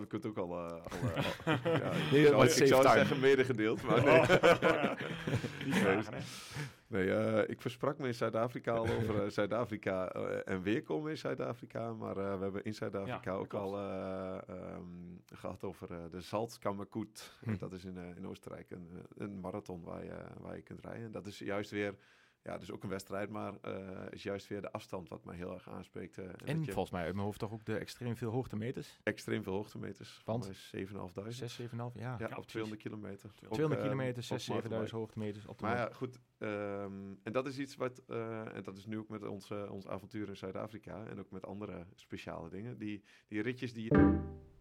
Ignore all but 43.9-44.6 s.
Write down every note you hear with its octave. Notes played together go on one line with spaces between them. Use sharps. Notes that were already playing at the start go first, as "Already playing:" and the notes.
E2 D3 G3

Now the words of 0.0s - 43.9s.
ik het ook al... Uh, al, uh, ja, nee, ik, zou, ik zou zeggen medegedeeld, maar nee. Oh. nee, uh, ik versprak me in Zuid-Afrika al over Zuid-Afrika en weer komen in Zuid-Afrika. Maar we hebben in Zuid-Afrika ja, ook al um, gehad over de Salzkammerkoet. Hm. Dat is in, in Oostenrijk een, een marathon waar je, waar je kunt rijden. Dat is juist weer ja, dus ook een wedstrijd, maar uh, is juist weer de afstand wat mij heel erg aanspreekt. Uh, en je... volgens mij uit mijn hoofd toch ook de extreem veel hoogtemeters? Extreem veel hoogtemeters. Want? 7.500. 6, 7.500, ja. Ja, ja op 200 kilometer. 200 ook, kilometer, 6, 7.000 hoogtemeters. Op de maar ja, goed. Um, en dat is iets wat, uh, en dat is nu ook met ons, ons avontuur in Zuid-Afrika en ook met andere speciale dingen. Die, die ritjes die